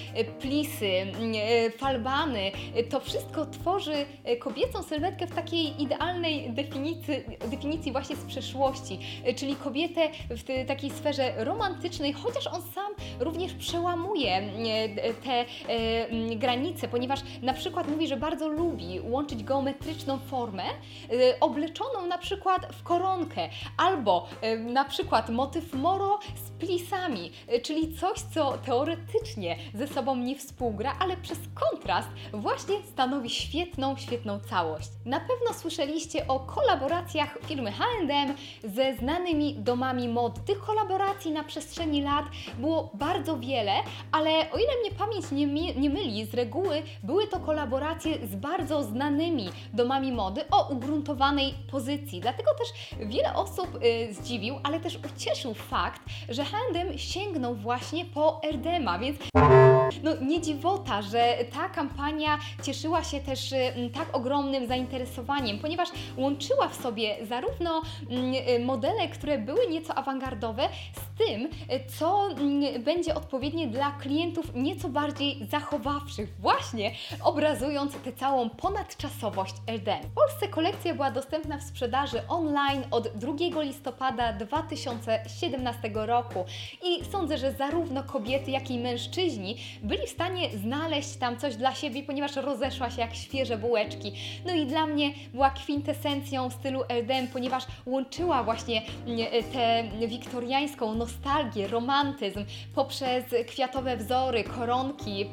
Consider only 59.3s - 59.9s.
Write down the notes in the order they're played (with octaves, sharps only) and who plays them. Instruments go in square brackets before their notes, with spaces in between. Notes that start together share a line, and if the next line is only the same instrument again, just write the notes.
[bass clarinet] F2
D3
C3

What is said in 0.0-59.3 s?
e, plisy, e, falbany. To wszystko tworzy kobiecą sylwetkę w takiej idealnej definicji, definicji właśnie z przeszłości, czyli kobietę w takiej sferze romantycznej, chociaż on sam również przełamuje te granice, ponieważ na przykład mówi, że bardzo lubi łączyć geometrię formę, y, obleczoną na przykład w koronkę, albo y, na przykład motyw moro plisami, y, czyli coś, co teoretycznie ze sobą nie współgra, ale przez kontrast właśnie stanowi świetną, świetną całość. Na pewno słyszeliście o kolaboracjach firmy H&M ze znanymi domami mod. Tych kolaboracji na przestrzeni lat było bardzo wiele, ale o ile mnie pamięć nie, nie myli, z reguły były to kolaboracje z bardzo znanymi domami mody o ugruntowanej pozycji. Dlatego też wiele osób y, zdziwił, ale też ucieszył fakt, że H&M sięgnął właśnie po Erdema, więc